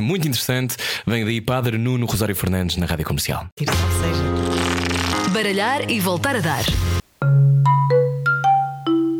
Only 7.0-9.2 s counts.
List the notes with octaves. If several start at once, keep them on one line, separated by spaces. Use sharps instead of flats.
C#3
B5
B4
F6
G5
E4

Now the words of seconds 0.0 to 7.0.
muito interessante. Vem daí Padre Nuno Rosário Fernandes na Rádio Comercial. Baralhar e voltar a dar.